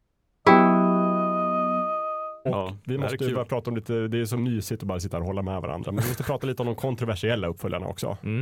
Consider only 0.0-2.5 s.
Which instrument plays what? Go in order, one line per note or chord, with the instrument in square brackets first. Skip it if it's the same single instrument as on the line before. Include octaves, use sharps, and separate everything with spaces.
[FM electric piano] F#3 B3 [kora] E4 [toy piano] G4 G5 [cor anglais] D#5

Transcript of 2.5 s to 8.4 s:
och Ja, vi måste börja prata om lite, det är så mysigt att bara sitta här och hålla med varandra, men vi måste prata lite om de kontroversiella uppföljarna också.